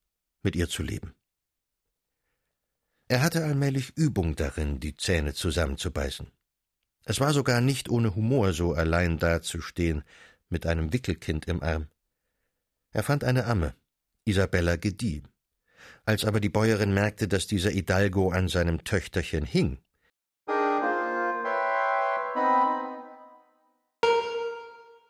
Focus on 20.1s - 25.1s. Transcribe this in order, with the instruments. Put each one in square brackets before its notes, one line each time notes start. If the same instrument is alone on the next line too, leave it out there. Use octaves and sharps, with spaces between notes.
[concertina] D4 D#4 G#4 A#4 G5 D#6
A#3 F4 C5
B4 C#5 E5 G5 C6
B3 C4 D#4 D#5 B5
[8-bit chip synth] A#4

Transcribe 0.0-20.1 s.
mit ihr zu leben. Er hatte allmählich Übung darin, die Zähne zusammenzubeißen. Es war sogar nicht ohne Humor, so allein dazustehen, mit einem Wickelkind im Arm. Er fand eine Amme, Isabella gedieh. Als aber die Bäuerin merkte, dass dieser Hidalgo an seinem Töchterchen hing,